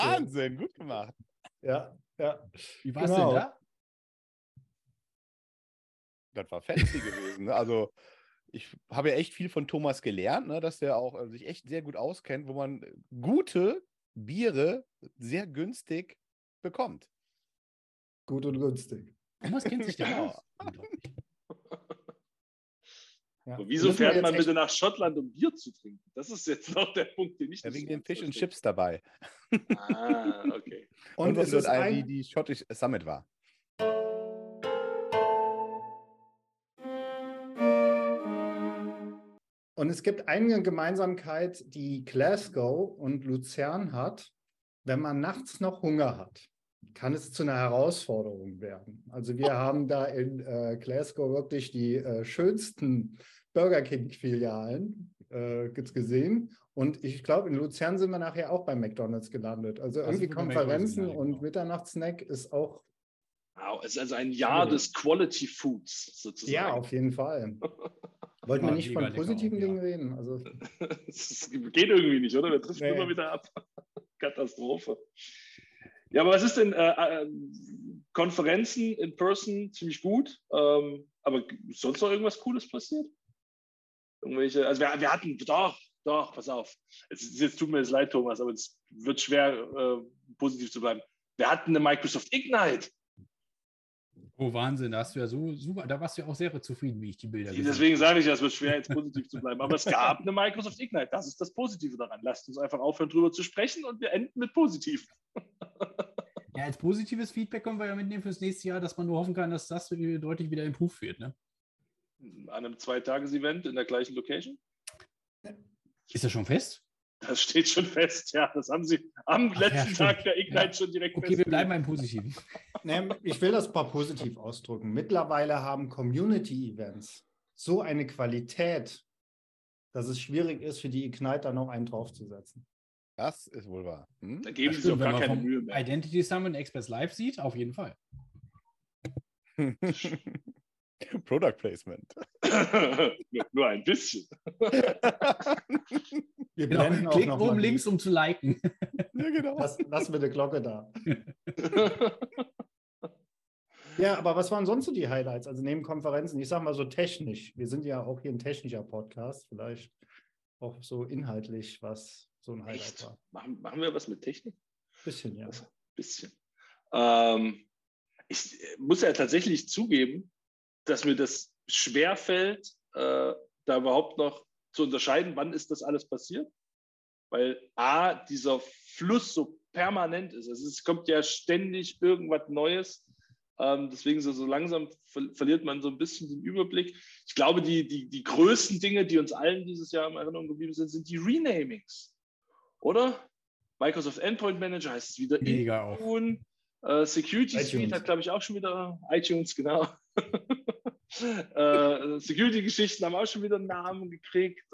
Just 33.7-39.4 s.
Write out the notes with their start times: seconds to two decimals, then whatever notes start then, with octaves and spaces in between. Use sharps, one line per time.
33.79 F#3 A3
34.64 C4 A4 A#4 G#5
35.12 A#2 A3 C5 A5
36.81 C4
37.56 A#3 D5
38.17 G#3 D#4